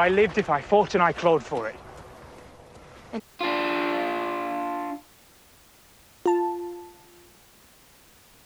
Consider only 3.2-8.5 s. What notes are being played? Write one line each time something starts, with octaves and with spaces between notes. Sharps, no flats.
D4 F4
F4 A5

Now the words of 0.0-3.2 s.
I lived if I fought and I clawed for it. And